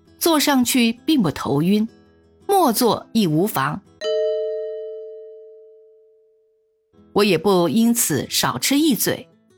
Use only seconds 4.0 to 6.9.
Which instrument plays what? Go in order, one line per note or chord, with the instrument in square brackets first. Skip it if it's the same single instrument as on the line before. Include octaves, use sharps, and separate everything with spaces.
[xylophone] A4 D#5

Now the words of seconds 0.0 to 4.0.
坐上去并不头晕；末座亦无妨，